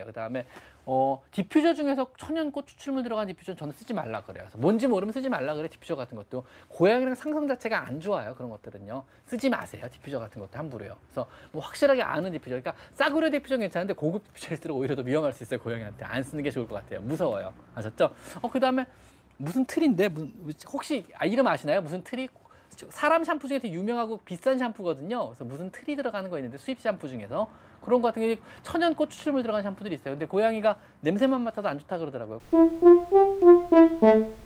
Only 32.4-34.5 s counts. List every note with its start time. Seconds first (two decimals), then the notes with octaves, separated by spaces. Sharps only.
32.53 E4
32.82 F4
33.12 G4
33.42 F4
33.72 E4
34.02 A3